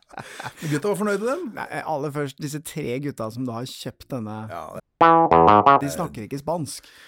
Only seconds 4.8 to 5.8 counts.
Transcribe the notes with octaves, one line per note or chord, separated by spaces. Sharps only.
E3
E2
G#2
C#3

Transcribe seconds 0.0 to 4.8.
Men gutta var fornøyde, dem. Nei, aller først, disse tre gutta som da har kjøpt denne, Ja, er...